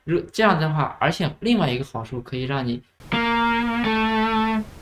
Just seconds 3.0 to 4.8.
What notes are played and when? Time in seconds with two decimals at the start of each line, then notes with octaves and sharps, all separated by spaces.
3.13 A#3
3.84 A3